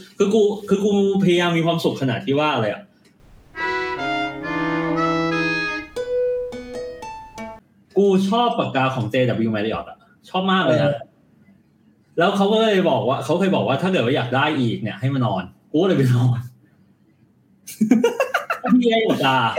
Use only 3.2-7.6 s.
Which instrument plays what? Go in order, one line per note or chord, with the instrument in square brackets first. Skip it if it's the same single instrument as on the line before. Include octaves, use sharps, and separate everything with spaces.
[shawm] E4 [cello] F#4 B4
[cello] C#3 D#4 [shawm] F5
[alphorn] E3 [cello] D4 D#4 [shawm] F4
[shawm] E5
[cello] D#4 [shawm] G#4
[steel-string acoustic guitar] B4
B3
D#5
A5
A3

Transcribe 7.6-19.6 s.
กูชอบปากกาของ JW Marriott อะ ชอบมากเลยนะเออแล้วเขาก็เลยบอกว่า เขาเคยบอกว่าถ้าเกิดว่าอยากได้อีกเนี่ยให้มานอน กูก็เลยไปนอนพี่ไอ้หมดตา